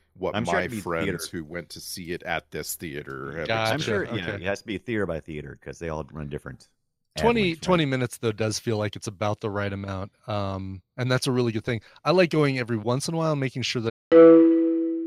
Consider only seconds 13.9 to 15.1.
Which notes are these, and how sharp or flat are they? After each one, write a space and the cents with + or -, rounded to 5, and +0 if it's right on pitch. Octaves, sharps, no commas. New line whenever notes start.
E4 +0 B4 +0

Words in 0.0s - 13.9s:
what I'm my it'd friends theater. who went to see it at this theater have Gotcha. I'm sure, Okay. yeah, it has to be theater by theater because they all run different. ad 20 links, right? 20 minutes though does feel like it's about the right amount um and that's a really good thing i like going every once in a while and making sure that